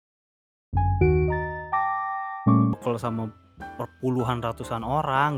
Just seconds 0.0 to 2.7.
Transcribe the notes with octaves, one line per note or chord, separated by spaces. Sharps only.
G1 F#2 G#5
D#2 D#3 F#4 D7
D#5 A#5 A6
G5 A5 D6 A#6
A#2 G3 A3 C#4 C#6 D6